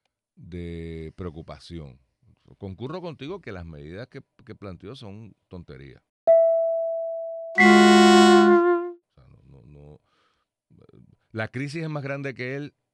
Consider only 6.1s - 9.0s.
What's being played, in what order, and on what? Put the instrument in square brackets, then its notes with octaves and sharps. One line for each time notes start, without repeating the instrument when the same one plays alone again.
[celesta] E5
[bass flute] G#3 [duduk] F4 [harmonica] F#4 [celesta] B6 C7